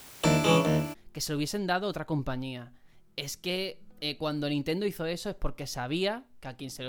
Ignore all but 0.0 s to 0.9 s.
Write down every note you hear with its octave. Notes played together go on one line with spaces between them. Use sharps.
D#2 D4 E4
C#3 E3 G#3
D#2